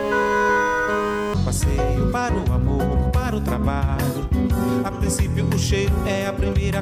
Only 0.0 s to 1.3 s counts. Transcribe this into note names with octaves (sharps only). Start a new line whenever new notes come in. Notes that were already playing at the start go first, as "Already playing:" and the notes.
Already playing: G#3 C#4
B4
D#4
G#3